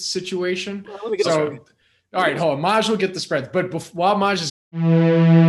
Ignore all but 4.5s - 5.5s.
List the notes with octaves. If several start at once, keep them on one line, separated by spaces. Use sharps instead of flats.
E3
E3